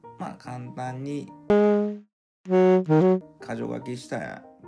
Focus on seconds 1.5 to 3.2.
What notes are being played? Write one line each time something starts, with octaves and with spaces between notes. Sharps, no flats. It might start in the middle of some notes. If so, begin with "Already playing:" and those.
Already playing: G#3
F#3
D#3
F#3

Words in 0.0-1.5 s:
まあ、簡単に